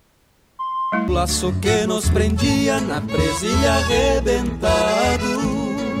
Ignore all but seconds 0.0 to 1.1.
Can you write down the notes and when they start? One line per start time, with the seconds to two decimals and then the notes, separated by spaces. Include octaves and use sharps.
0.59 C6
0.92 G3 A3 E4